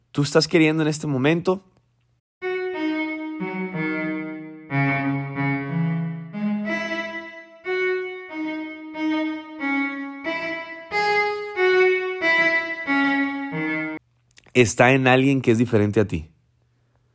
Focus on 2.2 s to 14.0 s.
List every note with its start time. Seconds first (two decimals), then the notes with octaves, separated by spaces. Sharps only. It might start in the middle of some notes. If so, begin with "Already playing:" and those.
2.42 F#4
2.74 D#4
3.40 F#3
3.73 D#3
4.70 C#3
5.36 C#3
5.68 E3
6.33 G#3
6.66 E4
7.65 F#4
8.29 D#4
8.95 D#4
9.60 C#4
10.25 E4
10.92 G#4
11.56 F#4
12.22 E4
12.87 C#4
13.52 D#3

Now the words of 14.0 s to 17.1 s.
está en alguien que es diferente a ti.